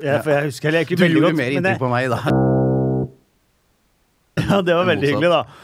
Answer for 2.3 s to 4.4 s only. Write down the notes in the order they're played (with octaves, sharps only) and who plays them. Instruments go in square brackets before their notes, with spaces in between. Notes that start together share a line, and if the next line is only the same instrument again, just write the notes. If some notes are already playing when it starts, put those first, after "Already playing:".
Already playing: [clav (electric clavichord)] C2 C3